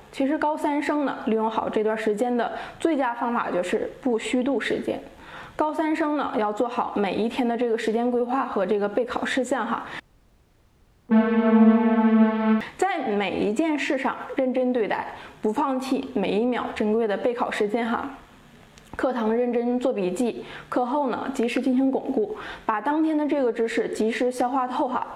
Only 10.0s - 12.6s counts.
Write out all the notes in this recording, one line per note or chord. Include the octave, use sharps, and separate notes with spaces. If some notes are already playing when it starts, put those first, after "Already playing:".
A3 A#3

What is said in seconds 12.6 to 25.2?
在每一件事上认真对待，不放弃每一秒珍贵的备考时间哈。课堂认真做笔记，课后呢及时进行巩固，把当天的这个知识及时消化透哈。